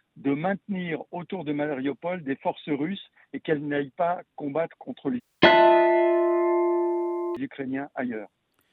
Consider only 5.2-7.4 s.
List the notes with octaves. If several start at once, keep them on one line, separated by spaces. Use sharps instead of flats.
F4 D#5 E5 A5 F#6